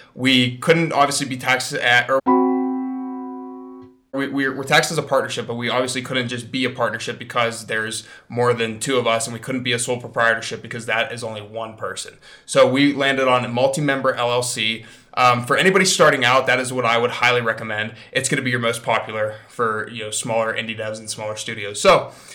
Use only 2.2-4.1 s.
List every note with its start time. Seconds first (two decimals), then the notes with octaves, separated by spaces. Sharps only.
2.26 C4 F#4 B5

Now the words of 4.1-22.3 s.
we, we're taxed as a partnership, but we obviously couldn't just be a partnership because there's more than two of us, and we couldn't be a sole proprietorship because that is only one person. So we landed on a multi-member LLC. Um, for anybody starting out, that is what I would highly recommend. It's going to be your most popular for you know smaller indie devs and smaller studios. So,